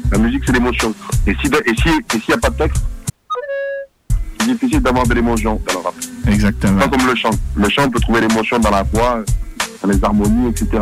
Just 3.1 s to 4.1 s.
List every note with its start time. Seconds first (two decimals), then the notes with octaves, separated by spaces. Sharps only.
3.30 D#6
3.35 B4
3.41 D5
3.47 C#5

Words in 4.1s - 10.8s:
c'est difficile d'avoir de l'émotion dans le rap. Exactement. Pas comme le chant. Le chant, on peut trouver l'émotion dans la voix, dans les harmonies, etc.